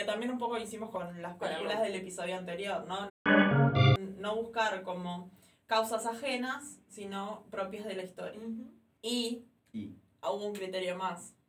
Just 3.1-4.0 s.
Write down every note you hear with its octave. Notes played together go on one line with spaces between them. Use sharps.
G3 G#3 D4 B4 C#5
C#3 A#3
G#2 C3 F5 D6